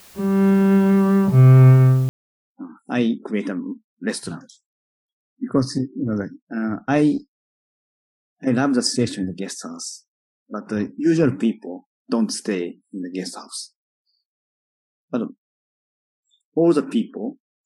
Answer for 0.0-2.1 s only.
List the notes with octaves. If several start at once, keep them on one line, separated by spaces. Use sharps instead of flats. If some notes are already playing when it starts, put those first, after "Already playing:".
G3
C3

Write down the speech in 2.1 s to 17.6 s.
Uh, I create a restaurant because you know like, uh, I I love the situation in the guest house, but the usual people don't stay in the guest house. But all the people